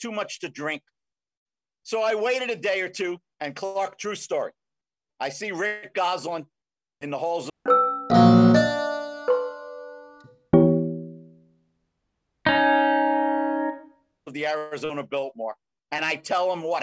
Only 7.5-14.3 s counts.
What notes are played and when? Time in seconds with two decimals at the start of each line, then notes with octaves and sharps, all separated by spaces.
7.66 C#4 B4 E6
8.10 A#1 F#3 F5
8.54 D4 D#5
9.28 B4 C6
10.53 E3 B3 E4 G4 C#5
12.46 C#4 D#4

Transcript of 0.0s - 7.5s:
too much to drink. So I waited a day or two, and Clark, true story. I see Rick Gosselin in the halls